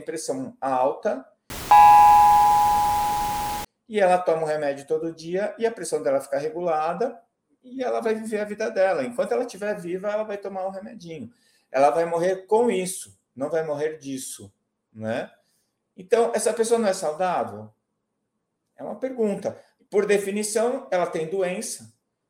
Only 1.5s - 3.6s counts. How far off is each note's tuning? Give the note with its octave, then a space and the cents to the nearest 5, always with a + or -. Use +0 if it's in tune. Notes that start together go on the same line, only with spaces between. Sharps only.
G#5 +0 B5 +0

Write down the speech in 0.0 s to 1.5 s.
pressão alta